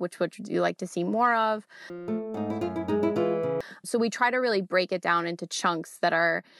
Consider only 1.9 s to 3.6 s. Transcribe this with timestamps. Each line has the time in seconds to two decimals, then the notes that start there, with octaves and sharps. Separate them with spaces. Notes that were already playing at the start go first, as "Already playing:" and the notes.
Already playing: F3
2.08 A3
2.34 G#2 D#4
2.50 E4
2.61 F#2 F4
2.76 E4
2.88 G#3 D#4
3.03 E4
3.16 E3 F4
3.43 C#3